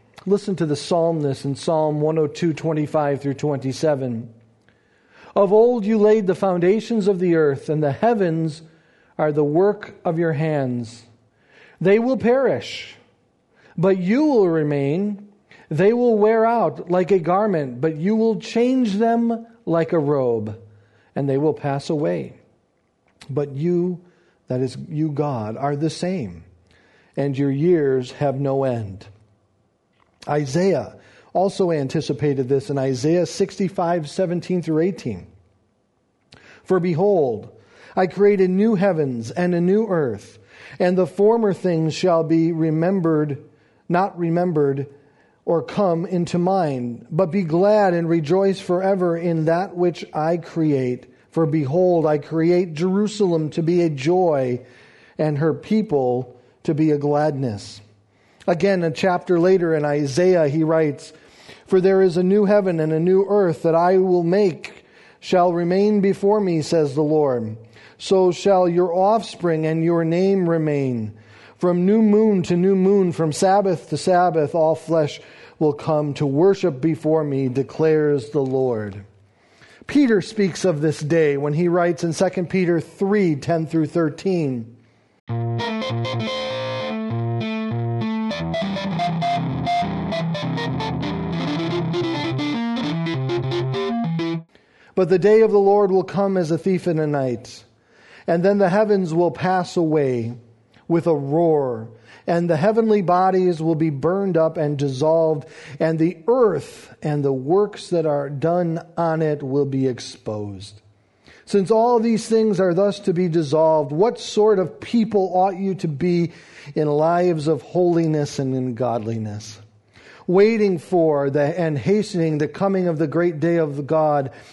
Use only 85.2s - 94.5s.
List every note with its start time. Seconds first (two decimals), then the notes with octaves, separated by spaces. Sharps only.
85.29 A#2
85.59 A3 A#4
85.82 C5
85.89 A#2
86.05 C5
86.20 A3
86.27 C5
86.50 A#2
86.80 A3
87.10 A#2
87.40 A3
87.71 A#2
88.01 A3
88.30 E2 D5
88.54 E5
88.61 G3
88.76 D5
88.91 E3
88.99 F5
89.21 C3 F5
89.51 E2
89.66 F5
89.82 G3
90.12 E3 E5
90.34 D5
90.42 C3
90.57 A#4
90.72 E2
90.80 A4
91.02 G3 D4
91.33 E3
91.40 C4
91.47 D4
91.59 C3 E4
91.70 F4
91.93 C3 F4
92.03 E4
92.14 D4
92.23 C3 E4
92.39 D4
92.54 A#3
92.76 C4
92.83 E3 D4
93.06 E4
93.14 C3
93.29 F4
93.43 C3
93.51 F4
93.73 A#3 G4
94.04 E3
94.19 E4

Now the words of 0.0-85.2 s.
Listen to the psalmist in Psalm 102, 25 through 27. Of old you laid the foundations of the earth, and the heavens are the work of your hands. They will perish, but you will remain they will wear out like a garment, but you will change them like a robe, and they will pass away. But you, that is, you, God, are the same, and your years have no end. Isaiah also anticipated this in Isaiah 65, 17 through 18. For behold, I create a new heavens and a new earth, and the former things shall be remembered, not remembered or come into mind, but be glad and rejoice forever in that which I create. For behold, I create Jerusalem to be a joy and her people to be a gladness. Again, a chapter later in Isaiah, he writes, For there is a new heaven and a new earth that I will make shall remain before me, says the Lord. So shall your offspring and your name remain. From new moon to new moon, from Sabbath to Sabbath, all flesh will come to worship before me, declares the Lord. Peter speaks of this day when he writes in 2 Peter 3 10 through 13.